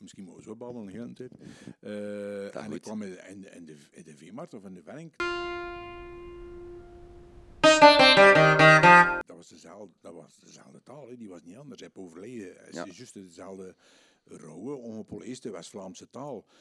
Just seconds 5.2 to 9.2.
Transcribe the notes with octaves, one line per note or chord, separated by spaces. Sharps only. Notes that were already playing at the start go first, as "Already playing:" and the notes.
Already playing: F4
D#4
D4
C4
G3
D#3
D#3
F3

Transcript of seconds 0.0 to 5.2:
misschien mogen we zo babbelen de hele tijd. Uh, en ik kwam in, in, in de, in de Veemarkt of in de Venk,